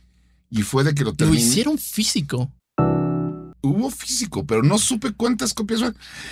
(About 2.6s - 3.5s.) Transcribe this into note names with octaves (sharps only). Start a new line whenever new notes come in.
C2 E3 D4 F#4 E6